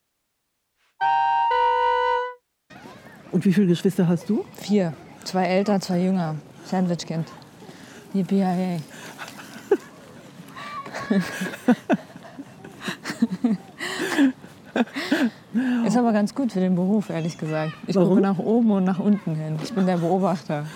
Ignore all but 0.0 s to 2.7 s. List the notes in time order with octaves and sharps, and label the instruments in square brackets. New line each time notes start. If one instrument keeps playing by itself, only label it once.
[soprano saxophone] G5 [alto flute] A#5
[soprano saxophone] B4